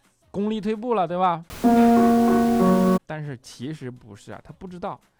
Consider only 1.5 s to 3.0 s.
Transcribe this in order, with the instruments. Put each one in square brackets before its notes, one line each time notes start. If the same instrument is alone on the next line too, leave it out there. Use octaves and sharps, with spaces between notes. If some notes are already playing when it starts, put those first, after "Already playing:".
[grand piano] A#3
F#4
F#4
F#3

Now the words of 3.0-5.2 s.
但是其实不是啊，他不知道